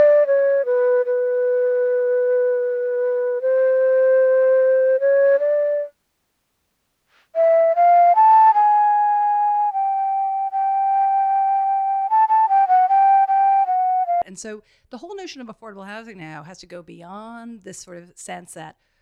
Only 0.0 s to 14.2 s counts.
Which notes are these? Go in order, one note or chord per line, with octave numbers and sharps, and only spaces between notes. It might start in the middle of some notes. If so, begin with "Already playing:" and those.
Already playing: D5
C#5
B4
B4
C5
C#5
D5
E5
F5
A5
G#5
G5
G5
A5
A5
G5
F#5
G5
G5
F#5
F5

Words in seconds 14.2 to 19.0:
And so the whole notion of affordable housing now has to go beyond this sort of sense that